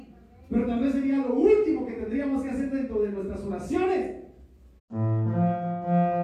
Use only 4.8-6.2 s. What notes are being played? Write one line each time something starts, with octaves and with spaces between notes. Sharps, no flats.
A2
F3
F3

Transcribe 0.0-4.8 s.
Pero tal vez sería lo último que tendríamos que hacer dentro de nuestras oraciones.